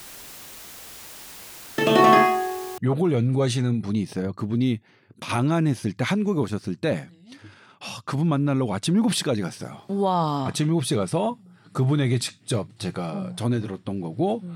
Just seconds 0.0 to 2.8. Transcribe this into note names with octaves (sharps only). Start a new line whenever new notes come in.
A4
A3
F#4
A3
G#4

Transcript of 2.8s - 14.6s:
요걸 연구하시는 분이 있어요. 그분이 방한했을 때 한국에 오셨을 때 아, 그분 만나려고 아침 7시까지 갔어요. 와. 아침 7시 가서 그분에게 직접 제가 전해 들었던 거고